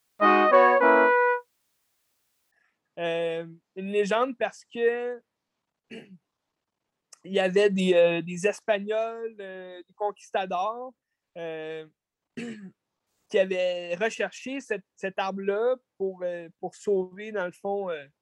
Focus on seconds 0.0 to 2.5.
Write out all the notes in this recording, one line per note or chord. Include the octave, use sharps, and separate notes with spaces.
G#3 D#4 F#4 D#5
B3 F#4 C#5
A#3 C#4 E4 B4